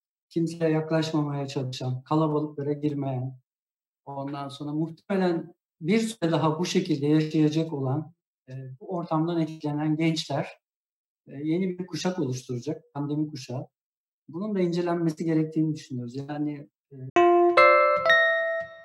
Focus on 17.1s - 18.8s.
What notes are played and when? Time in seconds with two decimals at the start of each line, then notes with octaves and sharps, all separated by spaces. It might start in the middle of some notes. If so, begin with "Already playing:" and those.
17.16 F4
17.57 C5 D5 E6 C7
18.06 E5 A#6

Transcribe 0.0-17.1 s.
kimseye yaklaşmamaya çalışan, kalabalıklara girmeyen, Ondan sonra muhtemelen bir süre daha bu şekilde yaşayacak olan e, bu ortamdan etkilenen gençler e, yeni bir kuşak oluşturacak, pandemi kuşağı. Bunun da incelenmesi gerektiğini düşünüyoruz. Yani e,